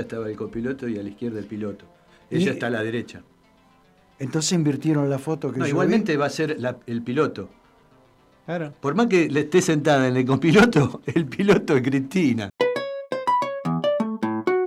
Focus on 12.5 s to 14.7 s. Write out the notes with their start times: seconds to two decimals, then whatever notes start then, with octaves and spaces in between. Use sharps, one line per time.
12.61 B4
12.76 C#5
13.12 C5
13.27 B5
13.42 C#5
13.65 E2
13.84 D5
14.00 A3
14.23 A2
14.47 F#4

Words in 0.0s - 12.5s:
estaba el copiloto y a la izquierda el piloto. Ella Y- está a la derecha. Entonces invirtieron la foto que No, yo igualmente vi. va a ser la- el piloto. Claro. Por más que le esté sentada en el copiloto, el piloto es Cristina.